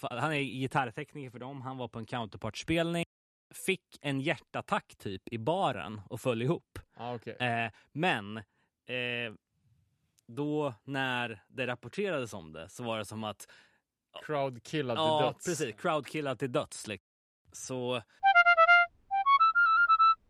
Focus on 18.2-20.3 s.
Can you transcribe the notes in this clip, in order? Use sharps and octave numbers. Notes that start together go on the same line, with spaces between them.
G5
F5
F5
E5
F5
G5
C#6
E6
F6
E6
F6
E6
E6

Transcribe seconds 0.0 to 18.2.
fall, han är gitarrtekniker för dem. Han var på en counterpart-spelning, fick en hjärtattack typ i baren och föll ihop. Ja, okej. Eh, men eh, då när det rapporterades om det så var det som att Crowdkillad till ja, döds. precis, crowdkillad till döds. Liksom. Så